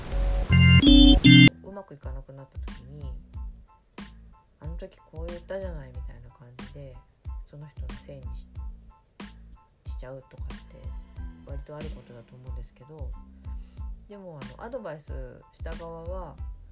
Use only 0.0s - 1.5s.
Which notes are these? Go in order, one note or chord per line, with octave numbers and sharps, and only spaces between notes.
F#1
F2 C3 F3
C#4
F#1 C4 D4
C3 F3 C4 D4